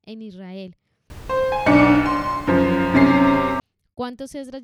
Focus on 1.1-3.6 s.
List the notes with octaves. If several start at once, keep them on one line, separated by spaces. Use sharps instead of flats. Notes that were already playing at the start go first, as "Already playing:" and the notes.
C5
G#5
B1 D4 C#7
C6
F#2 F3
F#2 C3 C#4 C7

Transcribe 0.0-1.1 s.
en Israel.